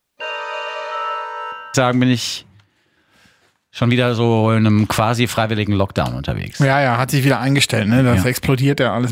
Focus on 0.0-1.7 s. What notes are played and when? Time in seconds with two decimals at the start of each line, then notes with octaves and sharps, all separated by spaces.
0.20 A4 B4 D5 D#5 A#5 G6 F7
0.91 E6